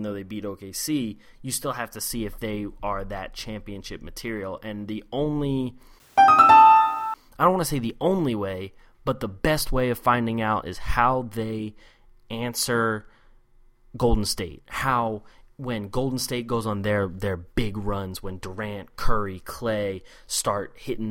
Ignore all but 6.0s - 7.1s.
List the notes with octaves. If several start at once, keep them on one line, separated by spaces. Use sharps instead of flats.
G5
D#6
E6
A5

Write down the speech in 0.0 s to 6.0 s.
though they beat OKC, you still have to see if they are that championship material. And the only